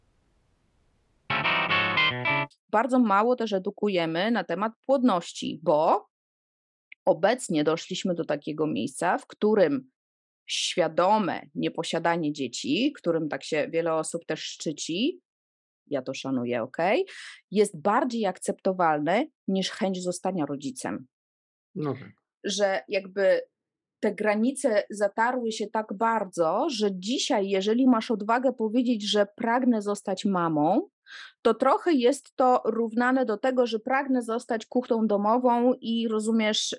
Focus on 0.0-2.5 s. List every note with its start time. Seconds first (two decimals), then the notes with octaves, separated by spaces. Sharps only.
1.30 D2 C#3 A3 C4 C#4
1.44 E3 F#3 G3 C4 D#4 F#4
1.69 G#2 F3 G#3 F#4 A4 C#5
1.97 D#3 G3 B4 C5 C6
2.11 B2
2.25 C#3 D4 E4